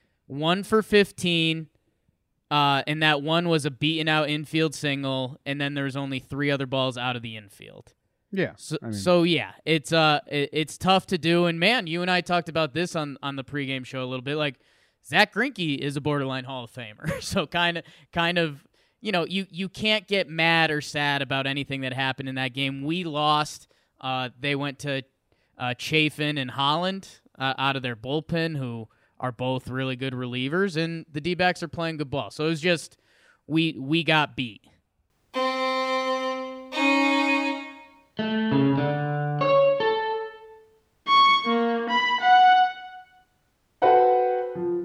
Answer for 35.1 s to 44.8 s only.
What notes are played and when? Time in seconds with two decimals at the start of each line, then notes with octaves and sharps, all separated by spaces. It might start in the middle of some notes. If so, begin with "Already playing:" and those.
35.34 C4
36.72 C#4 D#4
38.19 A3
38.52 C#3
38.78 D3
39.41 C#5
39.80 A4
41.08 C#6
41.46 A#3
41.90 B5
42.21 F#5
43.82 F#4 A4 B4 C5 F#5 G5
44.55 F3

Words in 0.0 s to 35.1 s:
one for 15, uh, and that one was a beaten out infield single, and then there's only three other balls out of the infield. Yeah. So, I mean- so yeah, it's uh, it, it's tough to do. And man, you and I talked about this on on the pregame show a little bit. Like Zach Greinke is a borderline Hall of Famer, so kind of kind of you know you you can't get mad or sad about anything that happened in that game. We lost. Uh, they went to uh, Chafin and Holland uh, out of their bullpen, who are both really good relievers, and the D-backs are playing good ball. So it was just we we got beat.